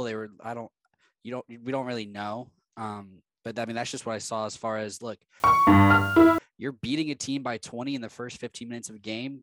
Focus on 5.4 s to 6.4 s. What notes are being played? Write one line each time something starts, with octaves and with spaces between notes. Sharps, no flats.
C#6
G2
F6
E4